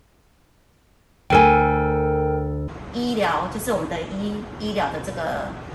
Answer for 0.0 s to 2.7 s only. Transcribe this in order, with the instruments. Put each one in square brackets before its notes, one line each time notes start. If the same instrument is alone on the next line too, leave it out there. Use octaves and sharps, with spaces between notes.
[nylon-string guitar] D2 A4 G#5 [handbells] A#4 G5